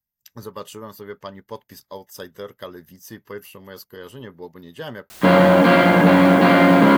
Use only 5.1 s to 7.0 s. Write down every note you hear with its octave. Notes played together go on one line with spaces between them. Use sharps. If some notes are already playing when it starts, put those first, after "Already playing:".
F#2 F3 A#3 C#4
F#2 F3 A#3 C#4
F#2 F3 A#3 C#4
F#2 F3 A#3 C#4
C#3 F3 G#3 C#4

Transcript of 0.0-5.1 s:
Zobaczyłem sobie pani podpis outsiderka lewicy i pierwsze moje skojarzenie było, bo nie wiedziałem jak